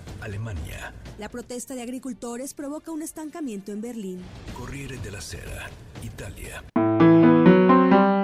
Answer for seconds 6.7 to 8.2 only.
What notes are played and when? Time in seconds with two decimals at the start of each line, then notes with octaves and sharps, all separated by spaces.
6.76 A2
7.00 E3
7.23 B3
7.46 F#3
7.69 C4
7.91 G3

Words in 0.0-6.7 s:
Alemania. La protesta de agricultores provoca un estancamiento en Berlín. Corriere della Sera, Italia.